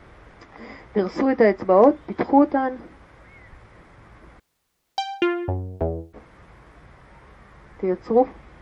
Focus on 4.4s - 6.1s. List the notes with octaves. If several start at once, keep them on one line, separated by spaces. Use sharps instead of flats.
G5
F4
F#2
E2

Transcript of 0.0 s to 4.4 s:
תרסו את האצבעות, פיתחו אותן,